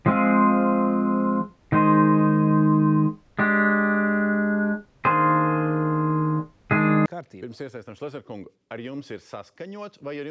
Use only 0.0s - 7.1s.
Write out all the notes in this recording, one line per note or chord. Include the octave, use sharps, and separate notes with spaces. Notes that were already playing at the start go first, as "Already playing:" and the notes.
F3 G#3 C4 F4 G#4
D#3 G#3 D#4 G#4 C5
G#3 D4 G4
D#3 A#3 D4 G#4 C5
D#3 G#3 D4 G#4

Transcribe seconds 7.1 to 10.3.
kārtībā. Pirms iesaistām Šlesnerkungu, ar jums ir saskaņots vai ar